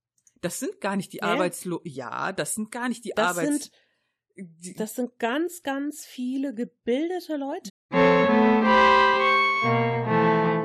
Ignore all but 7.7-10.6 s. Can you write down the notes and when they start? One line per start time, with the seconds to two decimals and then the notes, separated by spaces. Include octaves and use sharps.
7.92 F3 C4 A4 C#5
8.27 A3 B3 A4
8.64 G4 C5 B5
9.22 C#6
9.63 B2 A#3
10.05 E3 F3 A3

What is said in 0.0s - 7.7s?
das sind gar nicht die ja. Arbeitslosen. Ja, das sind gar nicht die das Arbeits. Sind, das sind ganz, ganz viele gebildete Leute.